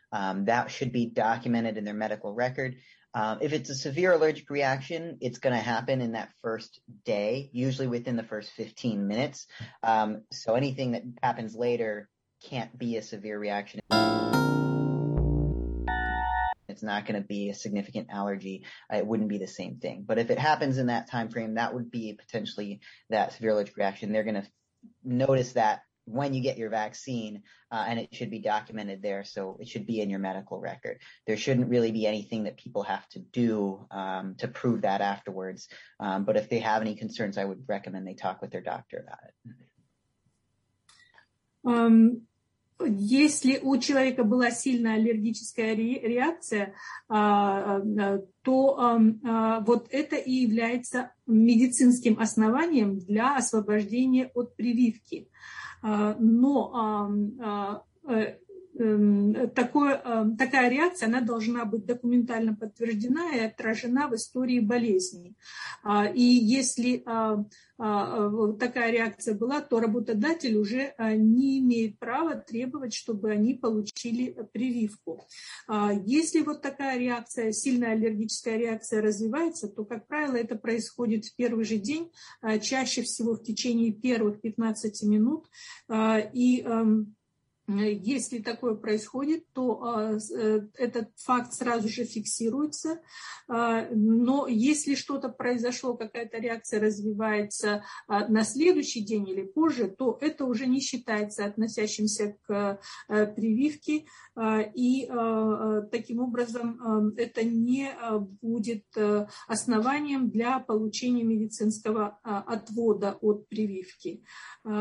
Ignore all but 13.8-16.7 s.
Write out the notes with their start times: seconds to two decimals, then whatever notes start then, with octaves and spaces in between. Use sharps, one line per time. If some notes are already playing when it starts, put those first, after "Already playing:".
13.91 A#1 A2 E4 F5
14.33 D3 C4 A#4 D#6
15.17 B1
15.88 F#5 A5 A#5